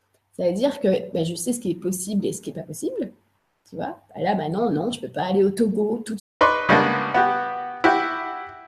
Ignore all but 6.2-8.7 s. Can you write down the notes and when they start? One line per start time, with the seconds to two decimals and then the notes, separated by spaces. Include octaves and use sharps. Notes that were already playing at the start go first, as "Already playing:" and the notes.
6.41 D#4 B4 D5 C6 C#6
6.69 C#3 G3 G#3 A#3 B3 D4
7.14 B3 F#4 G4
7.84 E4 F#4 G4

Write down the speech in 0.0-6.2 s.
Ça veut dire que bah, je sais ce qui est possible et ce qui n'est pas possible. Tu vois bah, Là, maintenant, non, je ne peux pas aller au Togo tout de